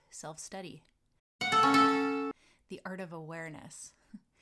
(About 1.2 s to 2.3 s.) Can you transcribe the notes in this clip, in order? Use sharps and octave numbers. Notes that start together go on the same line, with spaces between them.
F#5
A4
C#4
A4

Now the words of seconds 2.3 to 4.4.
the art of awareness.